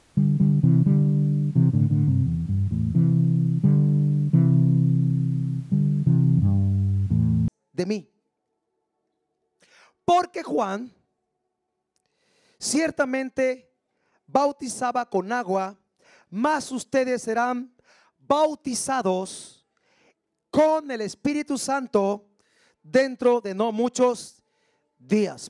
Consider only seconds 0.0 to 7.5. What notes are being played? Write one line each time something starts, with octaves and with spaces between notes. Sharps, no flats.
D3 G3
D3 G3
C3 E3
D3 G3
C3 E3
A2 D3
A2 D3
G2 C3
E2
G2
E2 A2
C3 E3
D3 G3
C3 E3
D3 G3
C3 E3
E2
G2
E2 A2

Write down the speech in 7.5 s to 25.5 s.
de mí. Porque Juan ciertamente bautizaba con agua, mas ustedes serán bautizados con el Espíritu Santo dentro de no muchos días.